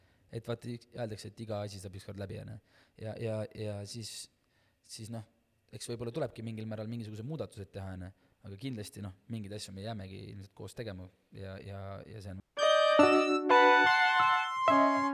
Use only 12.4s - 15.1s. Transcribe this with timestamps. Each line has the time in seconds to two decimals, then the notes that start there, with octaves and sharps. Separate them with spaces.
12.58 D5 D#5 G6
12.99 D4 F#4 E6
13.50 B4 F#5 A5
13.86 C6
14.20 E6
14.68 C#4 D#5 E5